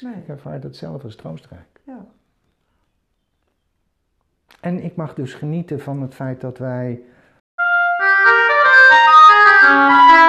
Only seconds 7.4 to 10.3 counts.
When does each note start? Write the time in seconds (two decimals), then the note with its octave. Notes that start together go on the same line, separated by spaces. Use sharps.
7.59 F5
8.01 G4
8.25 A#4
8.49 D5
8.64 C5
8.91 A#5
9.07 D#6
9.29 G#4
9.45 G4
9.62 C#4
9.89 B5
10.09 E4